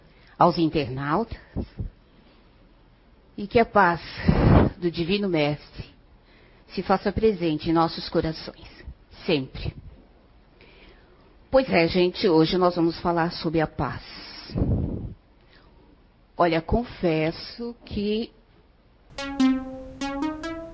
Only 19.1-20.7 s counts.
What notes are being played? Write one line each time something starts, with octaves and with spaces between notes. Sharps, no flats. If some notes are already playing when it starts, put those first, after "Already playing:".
C#4
C4
C#4
D#4
E4